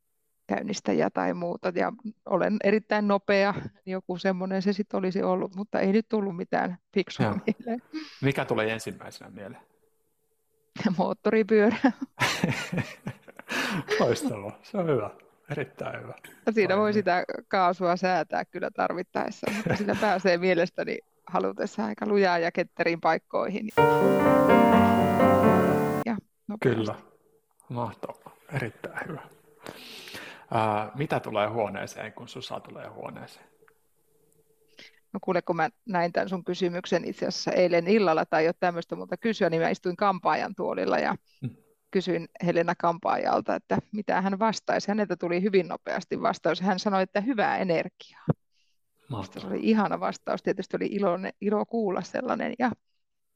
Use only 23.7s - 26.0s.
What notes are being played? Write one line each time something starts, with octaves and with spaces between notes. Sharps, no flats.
D3 A#4
G3 C4
D4
D3 C4
G3 A#3 C4
G2 A#3
D3 F#3
G2 C4
D3 F#3 A3
D3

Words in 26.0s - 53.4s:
Ja Kyllä, mahtavaa. Erittäin hyvä. Ää, mitä tulee huoneeseen, kun Susa tulee huoneeseen? No kuule, kun mä näin tämän sun kysymyksen itse asiassa eilen illalla tai jo tämmöistä muuta kysyä, niin mä istuin kampaajan tuolilla ja hmm. kysyin Helena kampaajalta, että mitä hän vastaisi. Häneltä tuli hyvin nopeasti vastaus. Hän sanoi, että hyvää energiaa. Mahtavaa. Se oli ihana vastaus. Tietysti oli ilo, ilo kuulla sellainen. Ja,